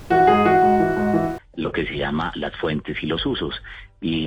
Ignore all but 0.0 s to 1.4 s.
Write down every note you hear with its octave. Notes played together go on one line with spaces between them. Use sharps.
E3 F#4
G#2 G#4
E3 F#4
G#2
E3
G#2
E3